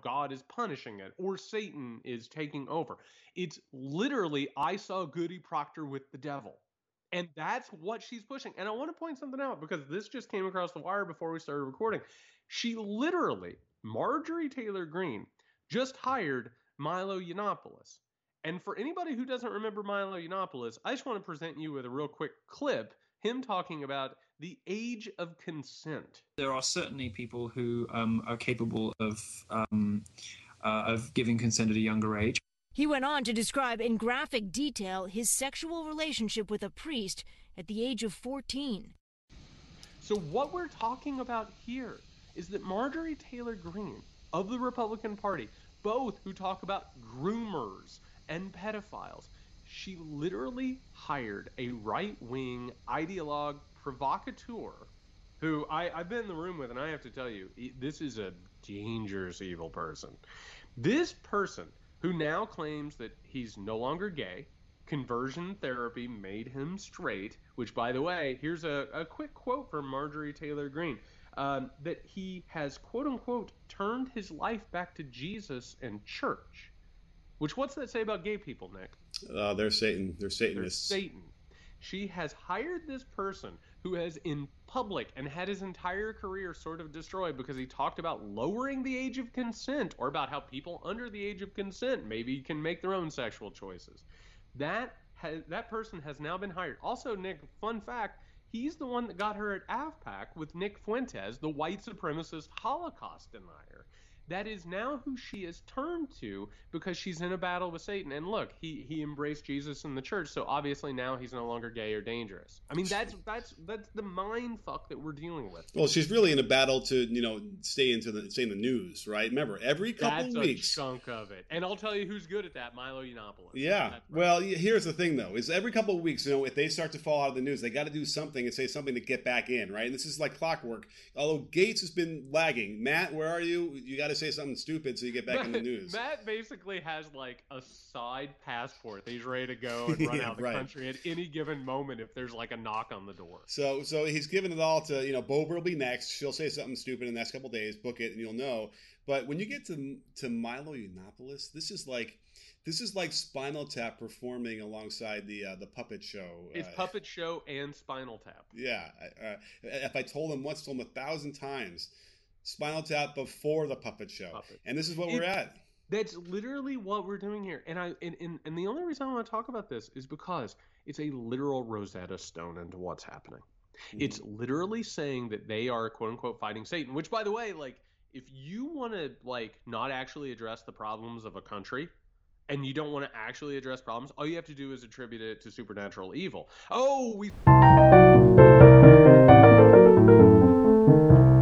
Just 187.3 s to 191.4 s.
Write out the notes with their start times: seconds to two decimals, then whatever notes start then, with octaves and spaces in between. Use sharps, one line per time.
187.47 C2 A5 C6
187.62 G5 A#5
187.70 C2
187.77 D#5 G5
187.92 F#3 D5 F#5
188.14 A#2
188.37 C2 A4 C5
188.60 C2 A#4 D5
188.83 D#3 A#4 D5
189.05 C3 C5 D#5
189.28 A1 D5 F#5
189.43 A#4 D5
189.51 A#3
189.58 A4 C5
189.73 F#3 A#4 D5
189.85 A4
189.97 A2
190.08 A#4
190.19 F#2 A4
190.41 C4
190.64 A3
190.87 D#3
191.10 C2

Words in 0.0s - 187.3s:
God is punishing it or Satan is taking over. It's literally, I saw Goody Proctor with the devil. And that's what she's pushing. And I want to point something out because this just came across the wire before we started recording. She literally, Marjorie Taylor Greene, just hired Milo Yiannopoulos. And for anybody who doesn't remember Milo Yiannopoulos, I just want to present you with a real quick clip him talking about the age of consent. There are certainly people who um, are capable of um, uh, of giving consent at a younger age. He went on to describe in graphic detail his sexual relationship with a priest at the age of 14. So what we're talking about here is that Marjorie Taylor Greene of the Republican Party, both who talk about groomers and pedophiles. She literally hired a right wing ideologue provocateur who I, I've been in the room with, and I have to tell you, this is a dangerous, evil person. This person who now claims that he's no longer gay, conversion therapy made him straight, which, by the way, here's a, a quick quote from Marjorie Taylor Greene. Um, that he has quote unquote turned his life back to Jesus and church. Which what's that say about gay people, Nick? Uh, they're Satan. They're Satanists. They're Satan. She has hired this person who has in public and had his entire career sort of destroyed because he talked about lowering the age of consent or about how people under the age of consent maybe can make their own sexual choices. That has, that person has now been hired. Also, Nick, fun fact, he's the one that got her at AFPAC with Nick Fuentes, the white supremacist Holocaust denier that is now who she is turned to because she's in a battle with Satan. And look, he he embraced Jesus in the church, so obviously now he's no longer gay or dangerous. I mean, that's that's that's the mind fuck that we're dealing with. Well, she's really in a battle to you know stay into the stay in the news, right? Remember, every couple that's weeks, a chunk of it. And I'll tell you who's good at that, Milo Yiannopoulos. Yeah. Well, here's the thing though: is every couple of weeks, you know, if they start to fall out of the news, they got to do something and say something to get back in, right? And this is like clockwork. Although Gaetz has been lagging, Matt, where are you? You got to say something stupid so you get back Matt, in the news. Matt basically has like a side passport. He's ready to go and run yeah, out of the right. country at any given moment if there's like a knock on the door. So so he's giving it all to, you know, Boebert will be next. She'll say something stupid in the next couple days, book it and you'll know. But when you get to to Milo Yiannopoulos, this is like this is like Spinal Tap performing alongside the uh, the puppet show. It's uh, puppet show and Spinal Tap. Yeah, uh, if I told him once, told him a thousand times Spinal Tap before the puppet show, puppet. and this is what it, we're at. That's literally what we're doing here, and I and, and and the only reason I want to talk about this is because it's a literal Rosetta Stone into what's happening. Mm. It's literally saying that they are quote unquote fighting Satan, which by the way, like if you want to like not actually address the problems of a country and you don't want to actually address problems, all you have to do is attribute it to supernatural evil. Oh, we